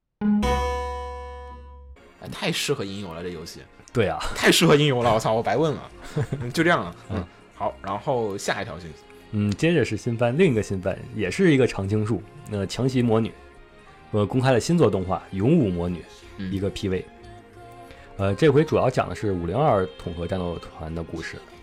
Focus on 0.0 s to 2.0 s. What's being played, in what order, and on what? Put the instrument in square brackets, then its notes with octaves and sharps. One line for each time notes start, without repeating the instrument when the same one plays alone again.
[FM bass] G#3
[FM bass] C#2 [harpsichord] B3 F#4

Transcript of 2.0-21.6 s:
哎，太适合音游了这游戏。对啊，太适合音游了，我操，我白问了，就这样了。嗯，好，然后下一条信息，嗯，接着是新番，另一个新番也是一个常青树，那、强袭魔女，呃，公开了新作动画《勇武魔女》，嗯。一个 PV。呃，这回主要讲的是五零二统合战斗团的故事，